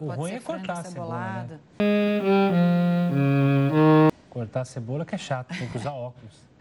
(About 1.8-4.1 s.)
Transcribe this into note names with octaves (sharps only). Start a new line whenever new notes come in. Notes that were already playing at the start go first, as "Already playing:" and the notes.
Already playing: G#3
G3
F3
C#3
D#3